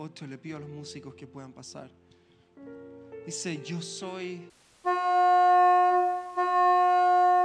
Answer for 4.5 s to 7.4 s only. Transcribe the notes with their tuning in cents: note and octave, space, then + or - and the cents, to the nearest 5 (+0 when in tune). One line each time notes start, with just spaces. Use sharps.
F#4 -45
F#4 -45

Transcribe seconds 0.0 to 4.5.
8, le pido a los músicos que puedan pasar. Dice, yo soy,